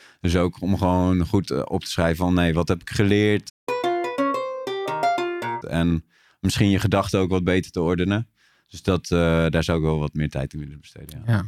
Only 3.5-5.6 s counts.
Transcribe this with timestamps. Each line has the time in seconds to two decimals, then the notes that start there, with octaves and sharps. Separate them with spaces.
3.68 B4
3.84 F4
4.04 B4
4.18 C#4
4.34 C5
4.67 G4
4.88 D#3
5.03 F5
5.18 F4
5.42 A#2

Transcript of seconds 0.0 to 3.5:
Dus ook om gewoon goed op te schrijven van nee, wat heb ik geleerd?